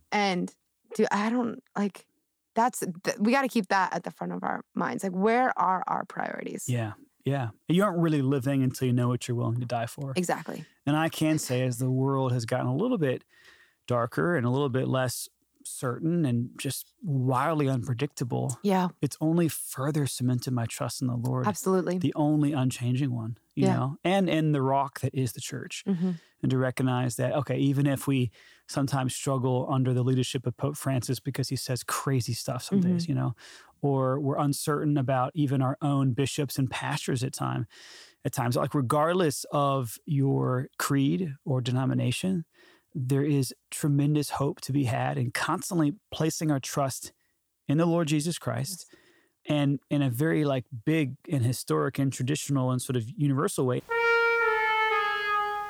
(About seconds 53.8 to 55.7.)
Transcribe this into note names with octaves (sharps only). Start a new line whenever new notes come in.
A#4
A4
G#4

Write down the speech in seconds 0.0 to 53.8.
And do I don't like that's th- we got to keep that at the front of our minds. Like where are our priorities? yeah, yeah. You aren't really living until you know what you're willing to die for. Exactly. And I can say, as the world has gotten a little bit darker and a little bit less certain and just wildly unpredictable, Yeah, it's only further cemented my trust in the Lord. absolutely. the only unchanging one, you Yeah. know, and and the rock that is the church, Mhm. and to recognize that okay, even if we sometimes struggle under the leadership of Pope Francis because he says crazy stuff some Mm-hmm. days, you know, or we're uncertain about even our own bishops and pastors at time at times like regardless of your creed or denomination there is tremendous hope to be had in constantly placing our trust in the Lord Jesus Christ and in a very like big and historic and traditional and sort of universal way